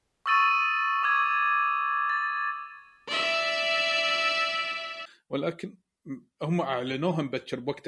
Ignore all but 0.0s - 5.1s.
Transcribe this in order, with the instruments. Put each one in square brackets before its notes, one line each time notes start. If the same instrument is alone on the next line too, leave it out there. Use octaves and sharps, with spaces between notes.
[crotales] C#6 D#6 E6 A6 D#7 F#7
C#6 D6 E6 G#6
A6
[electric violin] D5 E5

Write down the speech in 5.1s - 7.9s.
ولكن هم اعلنوها مبكر بوقت.